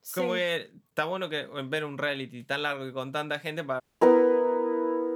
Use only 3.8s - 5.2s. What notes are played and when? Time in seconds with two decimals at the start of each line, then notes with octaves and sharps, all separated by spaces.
4.01 B3 E4 A#4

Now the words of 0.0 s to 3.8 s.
Como que está bueno que ver un reality tan largo y con tanta gente para